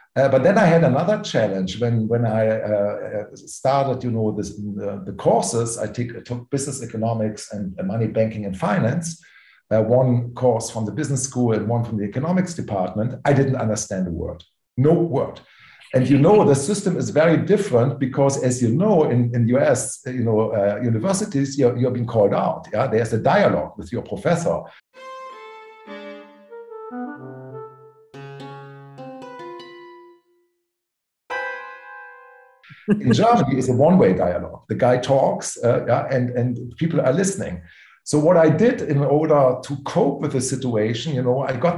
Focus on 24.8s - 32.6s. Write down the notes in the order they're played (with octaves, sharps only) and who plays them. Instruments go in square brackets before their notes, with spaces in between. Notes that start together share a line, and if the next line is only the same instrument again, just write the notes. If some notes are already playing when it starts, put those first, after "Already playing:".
[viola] C5 C6
A4
G#3 D4
[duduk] A#4
A4
B3
D4
C3
A4
[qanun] C#3
C#4
C4
B4
F4
B5
[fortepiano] B4 C5 G5 G#5 B5 C6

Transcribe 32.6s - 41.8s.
In Germany, it's a one-way dialogue. The guy talks, uh, yeah, and and people are listening. So what I did in order to cope with the situation, you know, I got